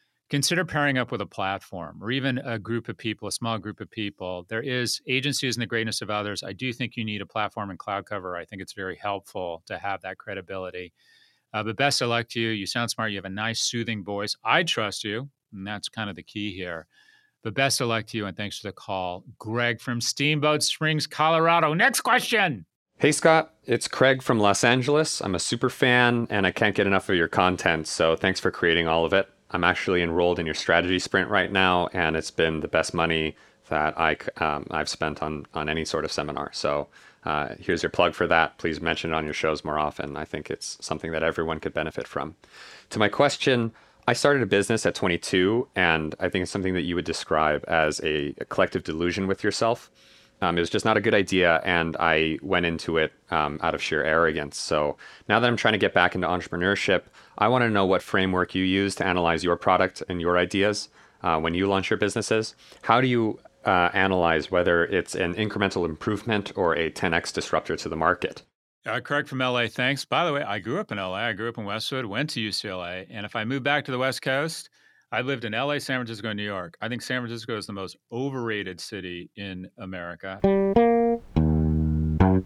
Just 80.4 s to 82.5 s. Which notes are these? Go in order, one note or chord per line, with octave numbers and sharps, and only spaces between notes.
G3
A#3
D#2
F#2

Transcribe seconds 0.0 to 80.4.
consider pairing up with a platform or even a group of people, a small group of people. There is agencies in the greatness of others. I do think you need a platform and cloud cover. I think it's very helpful to have that credibility. Uh, but best of luck to you. You sound smart. You have a nice, soothing voice. I trust you, and that's kind of the key here. But best of luck to you, and thanks for the call. Greg from Steamboat Springs, Colorado. Next question. Hey, Scott. It's Craig from Los Angeles. I'm a super fan, and I can't get enough of your content. So thanks for creating all of it. I'm actually enrolled in your strategy sprint right now, and it's been the best money that I, um, I've spent on, on any sort of seminar. So uh, here's your plug for that. Please mention it on your shows more often. I think it's something that everyone could benefit from. To my question, I started a business at 22, and I think it's something that you would describe as a, a collective delusion with yourself. Um, it was just not a good idea, and I went into it um, out of sheer arrogance. So now that I'm trying to get back into entrepreneurship, I want to know what framework you use to analyze your product and your ideas uh, when you launch your businesses. How do you uh, analyze whether it's an incremental improvement or a 10x disruptor to the market. Uh, Craig from LA, thanks. By the way, I grew up in LA. I grew up in Westwood, went to UCLA. And if I move back to the West Coast, I lived in LA, San Francisco, and New York. I think San Francisco is the most overrated city in America.